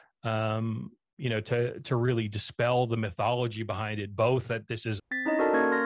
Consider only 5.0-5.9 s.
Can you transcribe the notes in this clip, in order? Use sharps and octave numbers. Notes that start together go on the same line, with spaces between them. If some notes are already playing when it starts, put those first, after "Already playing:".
C4 A6 B6
C#4 D#4 E4 C#5 D#5
F#4 A4 A#4 D5 A5
A#3 C#4 A#4 C#6 G#6
C6 F6 A6 A#6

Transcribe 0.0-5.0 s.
Um, you know to to really dispel the mythology behind it both that this is